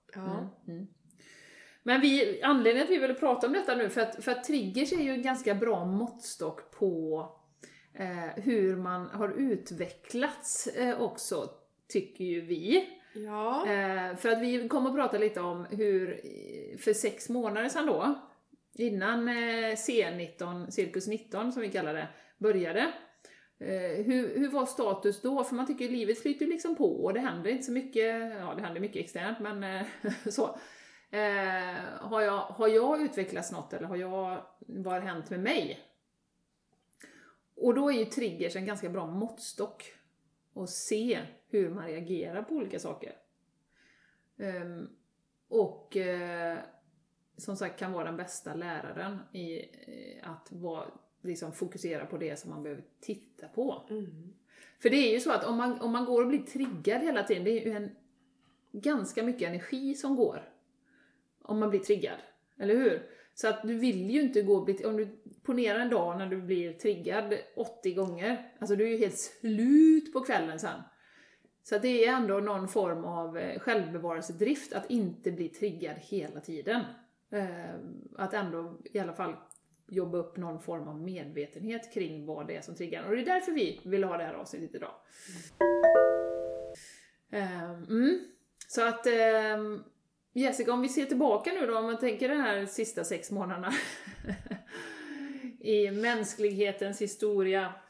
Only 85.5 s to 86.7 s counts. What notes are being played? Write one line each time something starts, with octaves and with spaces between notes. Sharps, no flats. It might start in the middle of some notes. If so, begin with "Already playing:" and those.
F4 D5
E5
A4 C5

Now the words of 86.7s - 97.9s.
Mm. Mm. Så att ehm, Jessica, om vi ser tillbaka nu då, om man tänker de här sista sex månaderna i mänsklighetens historia.